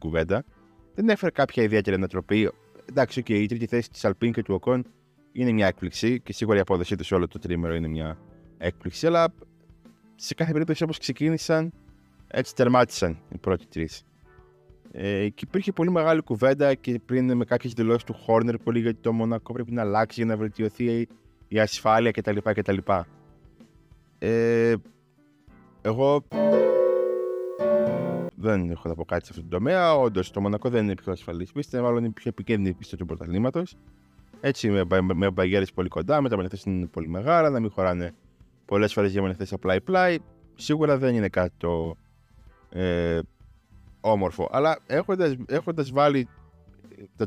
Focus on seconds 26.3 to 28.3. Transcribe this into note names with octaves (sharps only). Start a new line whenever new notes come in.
D#3 A3 D#4 G#4 D5
F#4 A4 B4 C5 D#5
D#2 G#3 A3 F#4 D5
C#3 F3 B3 A#4